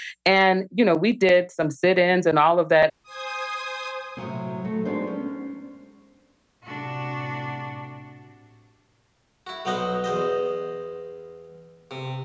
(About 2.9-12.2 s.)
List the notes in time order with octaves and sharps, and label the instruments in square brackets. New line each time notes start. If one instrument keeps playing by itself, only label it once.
[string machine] C5 G#5 D#6
[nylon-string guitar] A2 C3 F#3 C4
F#3 A3
F#3 G#3 B3 D4 D#4 C5
C#4
[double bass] A2 C3 [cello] D4 F#4
[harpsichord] E4 F#4
B1 F#3 B3 C5 D#5 F#5
E2 C5 D#5
C3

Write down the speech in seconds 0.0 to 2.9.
And, you know, we did some sit ins and all of that.